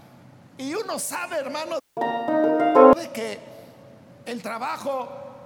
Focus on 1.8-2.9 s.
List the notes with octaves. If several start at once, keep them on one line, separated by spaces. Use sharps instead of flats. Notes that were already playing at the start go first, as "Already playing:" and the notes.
A#3 A#5
D#4
A#4
F5
C4 A4 C#5 G#5